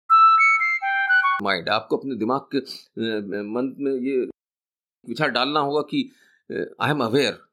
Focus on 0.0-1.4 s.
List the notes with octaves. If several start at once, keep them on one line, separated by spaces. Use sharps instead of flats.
E6
C#7
C7
G5
F#6
C#6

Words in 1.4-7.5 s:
mind आपको अपने दिमाग के मन में ये विचार डालना होगा कि आई एम अवेयर